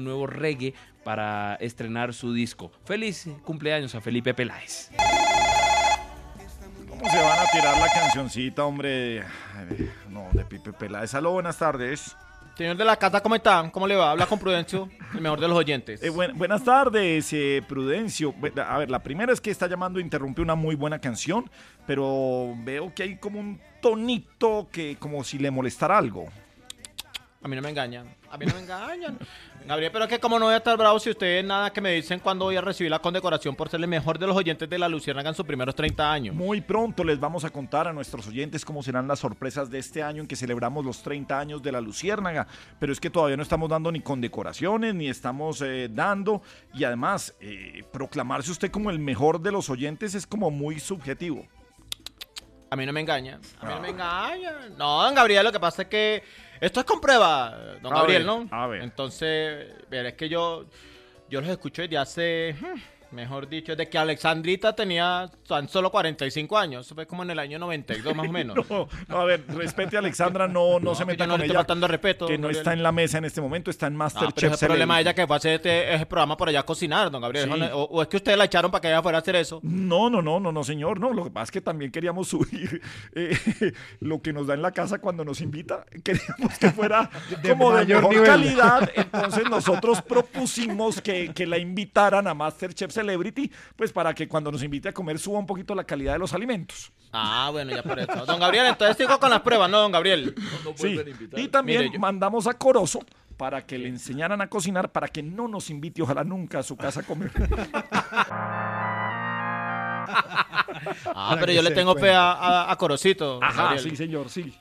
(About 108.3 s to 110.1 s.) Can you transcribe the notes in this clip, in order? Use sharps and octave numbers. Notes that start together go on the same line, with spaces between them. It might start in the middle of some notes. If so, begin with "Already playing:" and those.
Already playing: A2 F3 G#3
A5
B5
A#2 F3 A#3 A#5
G#5
G5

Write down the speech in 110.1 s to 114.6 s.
Ah, pero yo le tengo fe a, a, a Corocito. Ajá, Gabriel. sí, señor, sí.